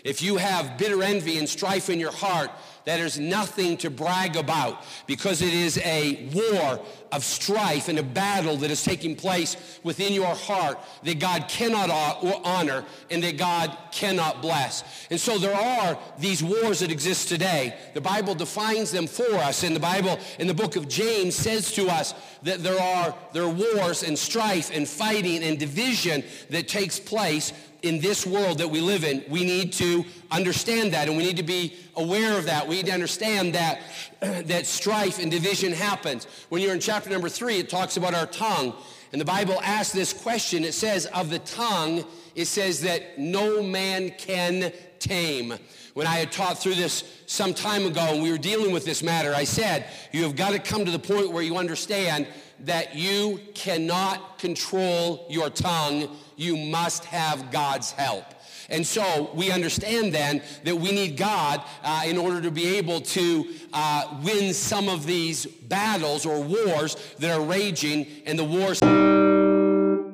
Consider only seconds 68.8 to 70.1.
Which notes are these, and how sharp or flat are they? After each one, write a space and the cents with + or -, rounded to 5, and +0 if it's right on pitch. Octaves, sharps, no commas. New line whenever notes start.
G3 -5 D#4 +0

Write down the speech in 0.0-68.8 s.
If you have bitter envy and strife in your heart, that is nothing to brag about because it is a war of strife and a battle that is taking place within your heart that God cannot honor and that God cannot bless. And so there are these wars that exist today. The Bible defines them for us and the Bible in the book of James says to us that there are there are wars and strife and fighting and division that takes place in this world that we live in, we need to understand that and we need to be aware of that. We need to understand that, that strife and division happens. When you're in chapter number three, it talks about our tongue. And the Bible asks this question. It says, of the tongue, it says that no man can tame. When I had taught through this some time ago and we were dealing with this matter, I said, you have got to come to the point where you understand that you cannot control your tongue you must have God's help. And so we understand then that we need God uh, in order to be able to uh, win some of these battles or wars that are raging and the wars